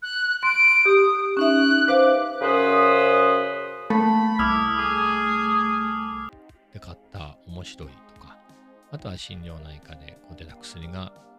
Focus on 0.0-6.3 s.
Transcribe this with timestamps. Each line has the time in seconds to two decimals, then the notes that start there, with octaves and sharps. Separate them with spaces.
0.03 F#6
0.43 C6 D7
0.85 G4 D#6
1.37 C#4 D#4 E5 F#6
1.88 B4 C5 F5 D6
2.42 F#2 C#3 B4 C5 D#6
3.90 A3 A#3 B5
4.39 C2 E4 D6 D#6 F6
4.78 G#4